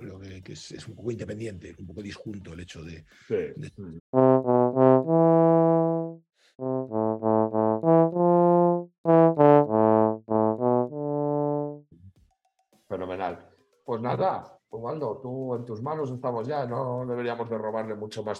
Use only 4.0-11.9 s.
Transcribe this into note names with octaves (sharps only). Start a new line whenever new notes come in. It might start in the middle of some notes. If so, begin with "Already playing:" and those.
C3
B2
C3
E3
C3
A2
A2
A2
E3
F3
E3
D3
A2
A2
B2
D3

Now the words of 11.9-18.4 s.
Fenomenal. Pues nada, Osvaldo, tú en tus manos estamos ya, no deberíamos de robarle mucho más